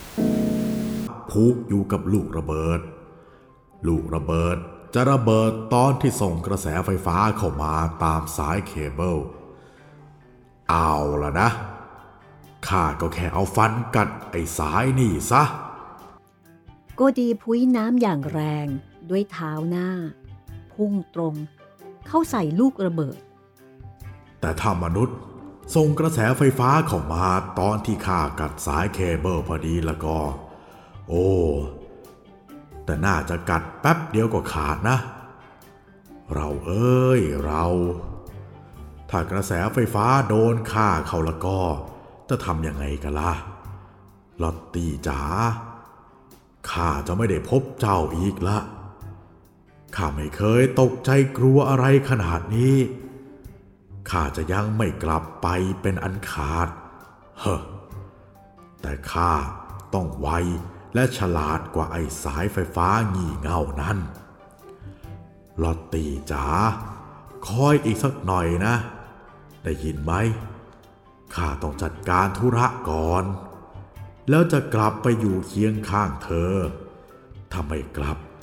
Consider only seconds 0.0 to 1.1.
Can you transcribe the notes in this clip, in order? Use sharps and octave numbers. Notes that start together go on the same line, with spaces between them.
E2 C#3 F#3 A3 B3 D#4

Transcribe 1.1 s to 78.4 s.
ผูกอยู่กับลูกระเบิดลูกระเบิดจะระเบิดตอนที่ส่งกระแสไฟฟ้าเข้ามาตามสายเคเบิลเอาละนะข้าก็แค่เอาฟันกัดไอ้สายนี่ซะโกดีพุ้ยน้ำอย่างแรงด้วยเท้าหน้าพุ่งตรงเข้าใส่ลูกระเบิดแต่ถ้ามนุษย์ส่งกระแสไฟฟ้าเข้ามาตอนที่ข้ากัดสายเคเบิลพอดีแล้วก็โอ้แต่น่าจะกัดแป๊บเดียวก็ขาดนะเราเอ้ยเราถ้ากระแสไฟฟ้าโดนข้าเขาแล้วก็จะทำยังไงกันล่ะลอตตี้จ๋าข้าจะไม่ได้พบเจ้าอีกละข้าไม่เคยตกใจกลัวอะไรขนาดนี้ข้าจะยังไม่กลับไปเป็นอันขาดเฮ้อแต่ข้าต้องไวและฉลาดกว่าไอ้สายไฟฟ้างี่เง่านั้นลอตตีจ๋าคอยอีกสักหน่อยนะได้ยินไหมข้าต้องจัดการธุระก่อนแล้วจะกลับไปอยู่เคียงข้างเธอถ้าไม่กลับ